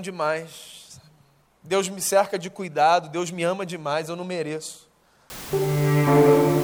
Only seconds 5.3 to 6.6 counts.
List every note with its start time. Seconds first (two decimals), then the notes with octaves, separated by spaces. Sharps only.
5.53 D3 G4
6.07 C#4 F4 A4